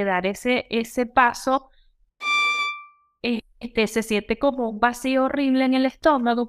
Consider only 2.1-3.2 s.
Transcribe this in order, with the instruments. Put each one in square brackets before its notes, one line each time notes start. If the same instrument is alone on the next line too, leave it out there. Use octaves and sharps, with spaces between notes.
[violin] D6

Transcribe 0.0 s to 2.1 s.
dar ese, ese paso